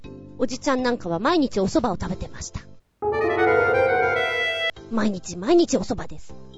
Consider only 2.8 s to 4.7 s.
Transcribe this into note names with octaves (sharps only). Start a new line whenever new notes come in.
G#4
A4 D5
F4 D#5
E5
A4 F#5
B4 F5
A#4
C5 G5
B4
A#4 F#5
B4 F5
E5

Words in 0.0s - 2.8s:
おじちゃんなんかは毎日お蕎麦を食べてました。